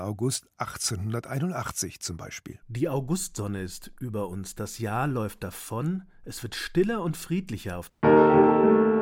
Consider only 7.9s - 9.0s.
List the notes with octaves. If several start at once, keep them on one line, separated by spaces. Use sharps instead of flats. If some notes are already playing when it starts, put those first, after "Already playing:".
D#2 A#4
A4
D#2 G4
A4
A3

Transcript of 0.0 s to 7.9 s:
August 1881 zum Beispiel. Die Augustsonne ist über uns, das Jahr läuft davon, es wird stiller und friedlicher auf